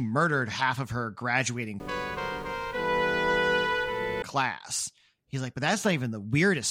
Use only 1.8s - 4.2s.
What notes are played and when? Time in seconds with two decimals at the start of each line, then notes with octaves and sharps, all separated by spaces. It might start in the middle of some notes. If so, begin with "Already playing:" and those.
Already playing: G2 D3 F#3 B3
1.88 B4 C#5
2.17 A#4 C5
2.45 A#4 C5
2.73 E3 G3 B3 A4 B4
3.86 A#2 F#3 A3 A4 B4